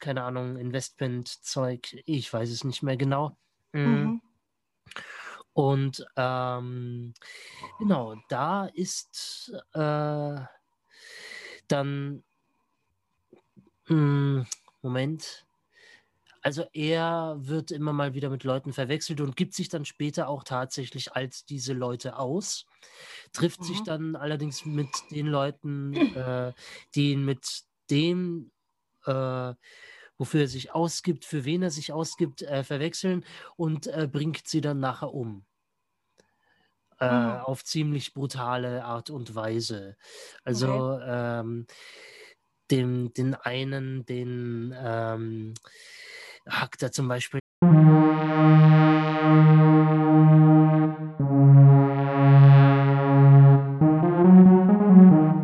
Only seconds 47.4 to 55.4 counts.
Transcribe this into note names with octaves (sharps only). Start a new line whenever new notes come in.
F3
D#3
C#3
D#3
F3
F#3
F#3
G#3
G#3
F#3
D#3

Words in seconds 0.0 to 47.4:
keine Ahnung, Investmentzeug, ich weiß es nicht mehr genau. Mhm. Mhm. Und ähm, genau, da ist äh, dann mh, hm, Moment. Also er wird immer mal wieder mit Leuten verwechselt und gibt sich dann später auch tatsächlich als diese Leute aus, trifft mhm. sich dann allerdings mit den Leuten, äh, die ihn mit dem äh, wofür er sich ausgibt, für wen er sich ausgibt, äh, verwechseln und äh, bringt sie dann nachher um. Äh, mhm. Auf ziemlich brutale Art und Weise. Also okay. ähm, dem, den einen, den ähm, hackt er zum Beispiel